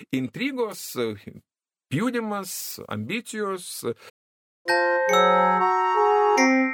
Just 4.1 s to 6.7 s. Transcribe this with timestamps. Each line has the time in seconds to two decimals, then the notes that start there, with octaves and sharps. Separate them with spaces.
4.68 F4 C5 A5 G6 A#6
5.09 F#3 G#4 E6 C#7
5.60 F#4 A#5
5.96 G#4
6.37 C4 A#6 C7 D7